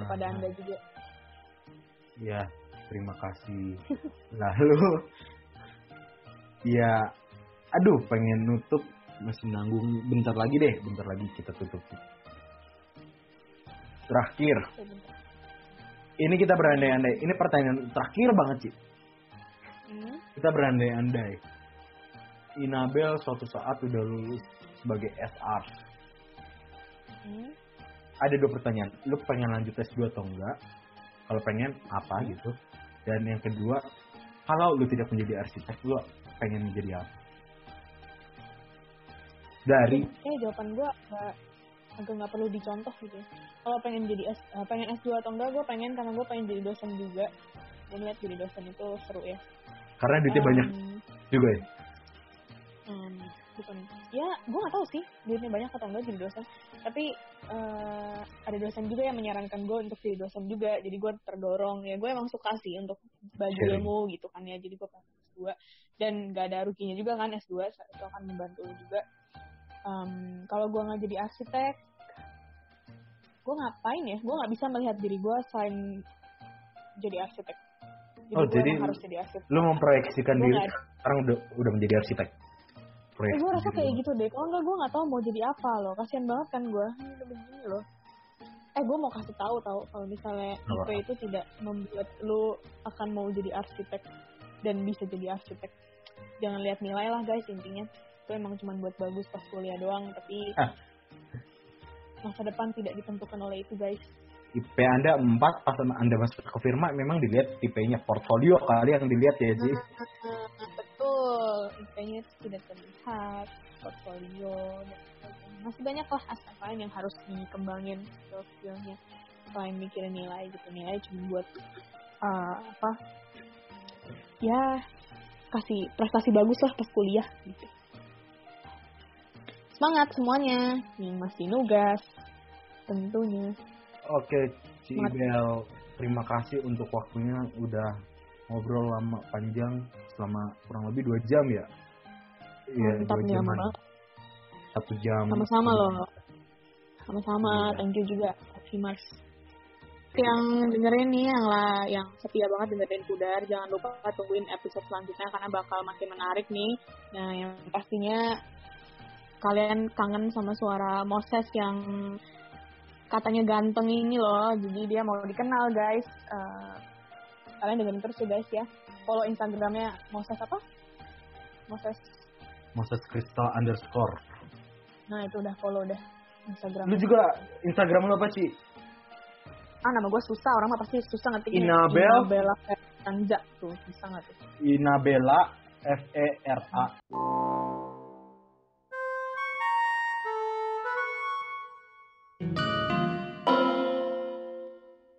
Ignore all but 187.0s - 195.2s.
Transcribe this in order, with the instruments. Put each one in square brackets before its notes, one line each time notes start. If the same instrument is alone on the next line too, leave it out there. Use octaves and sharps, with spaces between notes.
[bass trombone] C2 [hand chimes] G4 A5 C6
[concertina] C5
C#6
A#5
A4
B4
C#6
[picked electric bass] F#1 E3 F#3
[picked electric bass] D2 A2 C#3 [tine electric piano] D#5 D6 F#6
[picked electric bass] E3 G3 A#3 [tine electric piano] F4
[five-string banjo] A#3 C4 F4 B5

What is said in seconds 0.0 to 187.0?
kepada anda juga. Ya terima kasih. Lalu ya aduh pengen nutup masih nanggung bentar lagi deh bentar lagi kita tutup terakhir Ya, bentar. ini kita berandai-andai ini pertanyaan terakhir banget sih kita berandai-andai. Inabel suatu saat udah lulus sebagai SR. Hmm. Ada dua pertanyaan. Lu pengen lanjut S2 atau enggak? Kalau pengen, apa gitu? Dan yang kedua, kalau lu tidak menjadi arsitek, lu pengen menjadi apa? Dari Eh jawaban gue agak agak nggak perlu dicontoh gitu. Kalau pengen jadi S, eh, pengen S2 atau enggak, gue pengen karena gue pengen jadi dosen juga. Gue ngeliat jadi dosen itu seru ya. karena duitnya Em, banyak juga ya. em, bukan. Ya, gue nggak tahu sih duitnya banyak atau enggak jadi dosen. Tapi eh, ada dosen juga yang menyarankan gue untuk jadi dosen juga. Jadi gue terdorong ya. Gue emang suka sih untuk bagi Sharing. ilmu gitu kan ya. Jadi gue pengen S2 dan gak ada ruginya juga kan S2 itu akan membantu juga. Em, kalau gue nggak jadi arsitek, gue ngapain ya? Gue nggak bisa melihat diri gue selain jadi arsitek. Jadi Oh, jadi harus jadi arsitek. Lu memproyeksikan Gua diri ada- sekarang udah udah menjadi arsitek. Eh, gue rasa kayak gitu deh. Kalau enggak gue nggak tahu mau jadi apa loh. Kasian banget kan gue. Ini udah begini loh. Eh gue mau kasih tahu tahu kalau misalnya Apa? IP itu tidak membuat lu akan mau jadi arsitek dan bisa jadi arsitek. Jangan lihat nilai lah guys intinya. Itu emang cuma buat bagus pas kuliah doang. Tapi Ah. masa depan tidak ditentukan oleh itu guys. IP Anda 4 pas Anda masuk ke firma memang dilihat IP-nya portfolio kali yang dilihat ya, Ji. Betul. IP-nya tidak terlihat. Portfolio. Masih banyak lah aspek lain yang harus dikembangin skill-skillnya. Selain mikirin nilai gitu. Nilai cuma buat uh, apa? Ya kasih prestasi bagus lah pas kuliah gitu. Semangat semuanya. Yang masih nugas tentunya. Oke, Ci. Ibel, terima kasih untuk waktunya udah ngobrol lama panjang selama kurang lebih dua jam ya. Iya, Mantap dua banget. Satu jam. Sama-sama loh. Sama-sama, Iya. thank you juga, Mars. Yang dengerin nih, yang lah, yang setia banget dengerin Pudar, jangan lupa tungguin episode selanjutnya karena bakal makin menarik nih. Nah, yang pastinya kalian kangen sama suara Moses yang katanya ganteng ini loh, jadi dia mau dikenal guys. Eh, kalian dengerin terus ya guys ya. Follow Instagramnya Moses apa? Moses. Moses Crystal underscore. Nah itu udah follow dah Instagram. Lu juga Instagram lu apa, Ci? ah nama gue susah orang mah pasti susah ngetiknya Inabel? Inabella Fernanda tuh nggak tuh Inabella F E R A